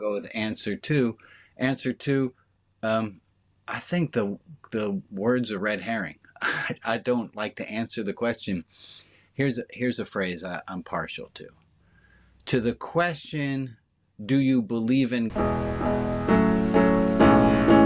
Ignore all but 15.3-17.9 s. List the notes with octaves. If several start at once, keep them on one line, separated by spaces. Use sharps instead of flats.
E2 B2 G#3
E2 B2 G#3
A2 F#3 A3 C#4
A2 F#3 A3 C#4
B1 A2 E3 G#3 C#4
A2 E3 G#3 C#4